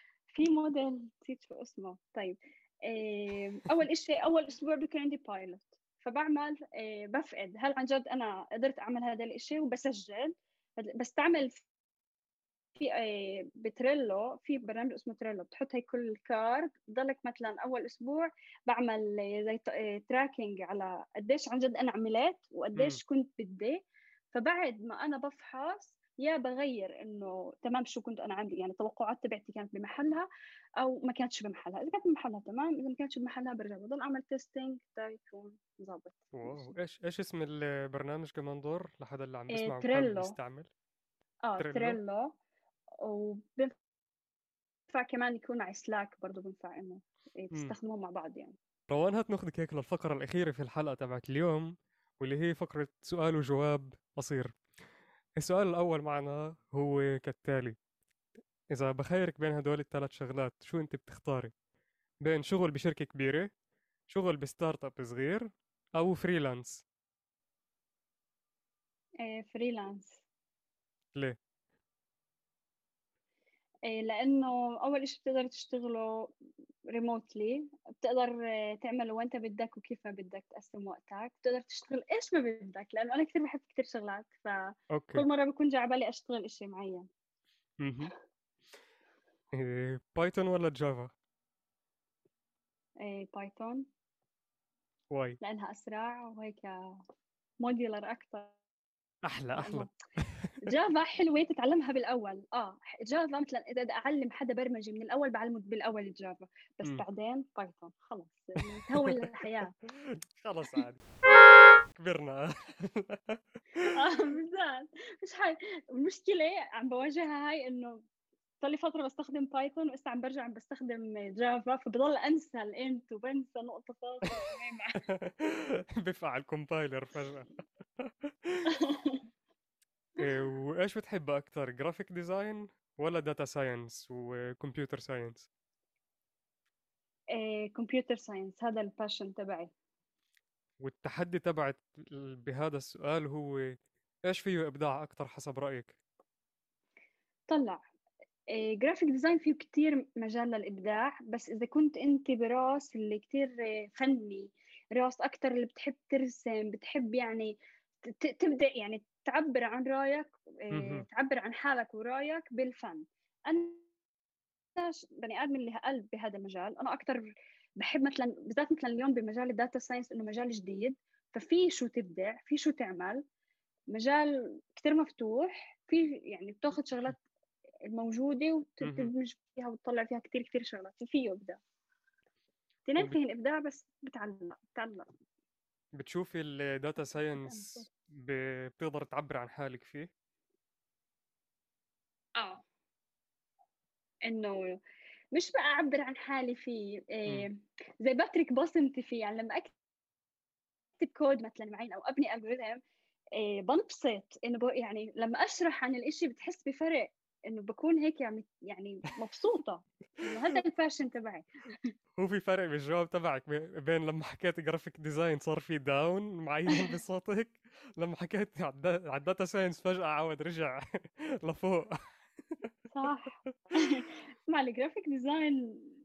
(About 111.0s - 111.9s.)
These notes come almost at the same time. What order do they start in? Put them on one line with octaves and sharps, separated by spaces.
C5 G#4 C#5 A#4